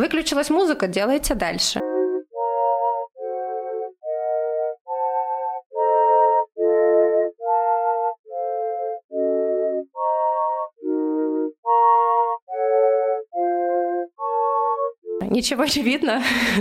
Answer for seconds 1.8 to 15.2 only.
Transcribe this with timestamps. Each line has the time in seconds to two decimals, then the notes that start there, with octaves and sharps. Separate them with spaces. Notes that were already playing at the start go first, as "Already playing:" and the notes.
Already playing: D#4 F#4 C5
2.33 A#4 C#5 F5 A#5
3.18 F#4 A4 C5 F#5
4.03 A#4 D#5 F#5
4.87 C5 F#5 A5
5.73 A4 C5 D#5 A#5
6.57 F4 A4 D#5
7.41 A#4 F5 A5
8.26 A4 C5 F5
9.11 C#4 F#4 A4 D#5
9.95 C5 D#5 A#5 C#6
10.80 D#4 F#4 A#4
11.65 A#4 F5 A#5 C#6
12.50 A4 C#5 F#5
13.35 F4 C5 F5
14.19 A#4 C#5 A5 C#6
15.04 F4 A4